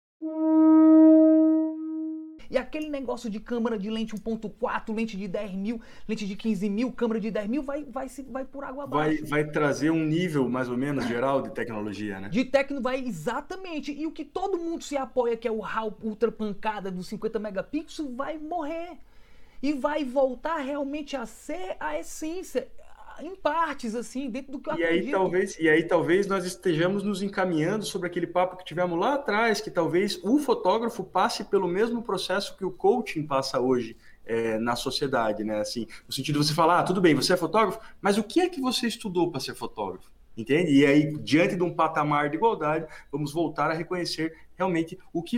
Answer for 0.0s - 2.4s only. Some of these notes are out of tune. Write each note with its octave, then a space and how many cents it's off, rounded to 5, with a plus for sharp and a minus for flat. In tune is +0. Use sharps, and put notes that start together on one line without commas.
D#4 +25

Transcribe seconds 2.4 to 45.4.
E aquele negócio de câmera de lente 1.4, lente de 10 mil, lente de 15 mil, câmera de 10 mil, vai, vai, se, vai por água abaixo. Vai, vai trazer um nível, mais ou menos, geral de tecnologia, né? De técnico vai, exatamente. E o que todo mundo se apoia, que é o RAW ultra pancada dos 50 megapixels, vai morrer. E vai voltar realmente a ser a essência em partes, assim, dentro do que eu e aí talvez E aí talvez nós estejamos nos encaminhando sobre aquele papo que tivemos lá atrás, que talvez o fotógrafo passe pelo mesmo processo que o coaching passa hoje. É, na sociedade, né? Assim, no sentido de você falar, ah, tudo bem, você é fotógrafo, mas o que é que você estudou para ser fotógrafo? entende? E aí, diante de um patamar de igualdade, vamos voltar a reconhecer realmente o que